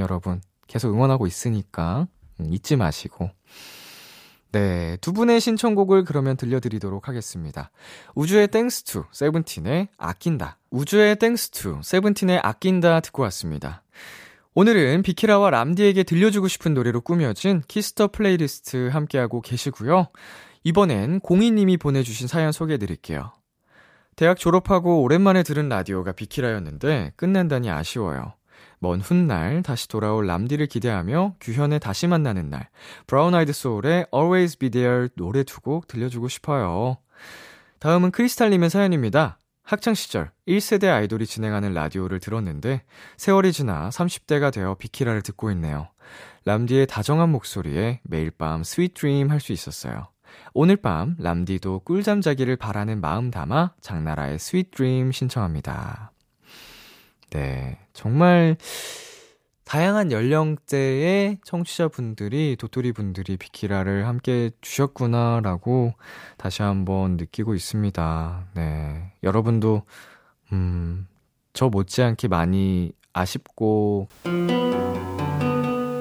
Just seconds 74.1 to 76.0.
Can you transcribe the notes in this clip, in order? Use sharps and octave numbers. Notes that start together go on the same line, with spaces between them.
F3
B3
F#2
F#2
D3
B3
B3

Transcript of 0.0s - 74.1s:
여러분 계속 응원하고 있으니까 음, 잊지 마시고. 네, 두 분의 신청곡을 그러면 들려드리도록 하겠습니다. 우주의 Thanks To, 세븐틴의 아낀다. 우주의 Thanks To, 세븐틴의 아낀다 듣고 왔습니다. 오늘은 비키라와 람디에게 들려주고 싶은 노래로 꾸며진 Kiss the Playlist 함께하고 계시고요. 이번엔 공희님이 보내주신 사연 소개해드릴게요. 대학 졸업하고 오랜만에 들은 라디오가 비키라였는데 끝난다니 아쉬워요. 먼 훗날 다시 돌아올 람디를 기대하며 규현의 다시 만나는 날 브라운 아이드 소울의 Always Be There 노래 두곡 들려주고 싶어요. 다음은 크리스탈님의 사연입니다. 학창시절 1세대 아이돌이 진행하는 라디오를 들었는데 세월이 지나 30대가 되어 비키라를 듣고 있네요. 람디의 다정한 목소리에 매일 밤 sweet dream 할수 있었어요. 오늘 밤 람디도 꿀잠 자기를 바라는 마음 담아 장나라의 Sweet Dream 신청합니다. 네, 정말 다양한 연령대의 청취자분들이, 도토리 분들이 비키라를 함께 주셨구나라고 다시 한번 느끼고 있습니다. 네. 여러분도, 음, 저 못지않게 많이 아쉽고